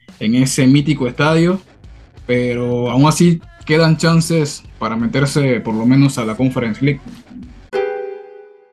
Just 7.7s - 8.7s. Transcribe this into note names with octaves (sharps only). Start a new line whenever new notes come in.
G4 G#4 B4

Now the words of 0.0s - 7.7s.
en ese mítico estadio. Pero aún así quedan chances para meterse por lo menos a la Conference League.